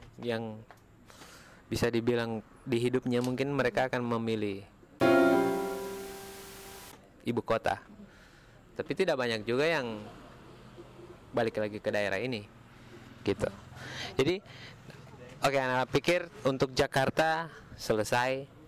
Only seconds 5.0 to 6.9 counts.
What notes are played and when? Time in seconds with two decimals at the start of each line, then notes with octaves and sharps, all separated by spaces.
5.01 F#3 C4 C#4 E4 F4
5.32 G3